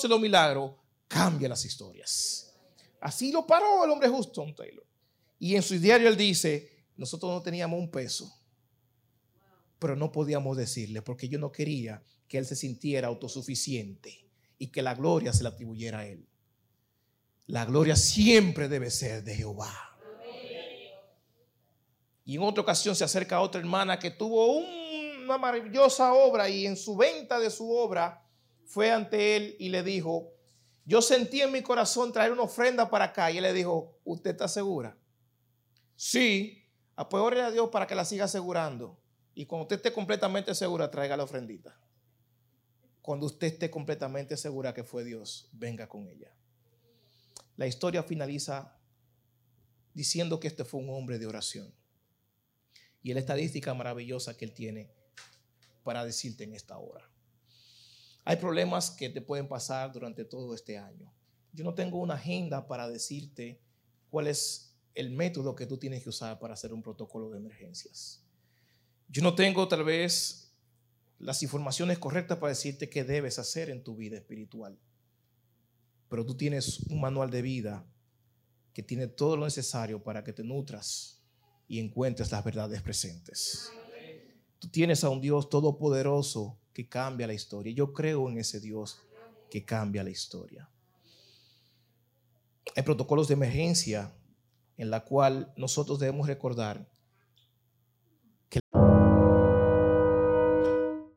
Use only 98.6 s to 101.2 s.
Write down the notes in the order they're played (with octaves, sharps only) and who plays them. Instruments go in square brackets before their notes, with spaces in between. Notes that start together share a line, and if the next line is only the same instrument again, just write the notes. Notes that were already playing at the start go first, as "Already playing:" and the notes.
[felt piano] G#1 F2 [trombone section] D#4 B4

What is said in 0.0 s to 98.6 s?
de lo milagro, cambia las historias. Así lo paró el hombre justo, Taylor. Y en su diario él dice, nosotros no teníamos un peso pero no podíamos decirle porque yo no quería que él se sintiera autosuficiente y que la gloria se le atribuyera a él. La gloria siempre debe ser de Jehová. Y en otra ocasión se acerca a otra hermana que tuvo una maravillosa obra y en su venta de su obra fue ante él y le dijo, yo sentí en mi corazón traer una ofrenda para acá. Y él le dijo, ¿usted está segura? Sí, pues a Dios para que la siga asegurando. Y cuando usted esté completamente segura, traiga la ofrendita. Cuando usted esté completamente segura que fue Dios, venga con ella. La historia finaliza diciendo que este fue un hombre de oración. Y la estadística maravillosa que él tiene para decirte en esta hora. Hay problemas que te pueden pasar durante todo este año. Yo no tengo una agenda para decirte cuál es el método que tú tienes que usar para hacer un protocolo de emergencias. Yo no tengo tal vez las informaciones correctas para decirte qué debes hacer en tu vida espiritual. Pero tú tienes un manual de vida que tiene todo lo necesario para que te nutras y encuentres las verdades presentes. Tú tienes a un Dios todopoderoso que cambia la historia. Yo creo en ese Dios que cambia la historia. Hay protocolos de emergencia en la cual nosotros debemos recordar que